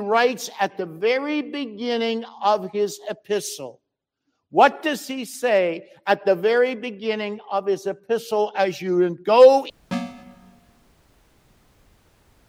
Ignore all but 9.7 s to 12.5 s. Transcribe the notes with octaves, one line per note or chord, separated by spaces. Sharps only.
F#3 A#3 B3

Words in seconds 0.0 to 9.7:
writes at the very beginning of his epistle. What does he say at the very beginning of his epistle as you go